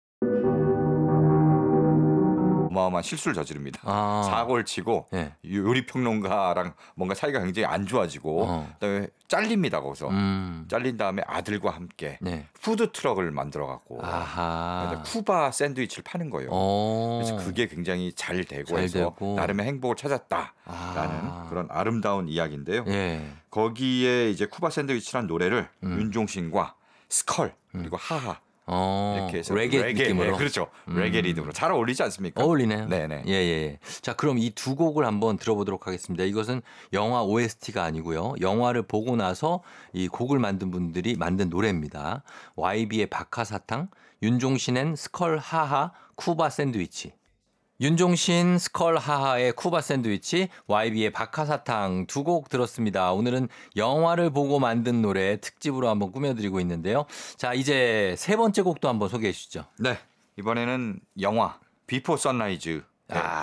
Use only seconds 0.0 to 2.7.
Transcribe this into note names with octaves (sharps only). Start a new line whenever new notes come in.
B3
D#2
D#2
D#3
D#2
D#3
D#2
B3
D#2
F#3
F#3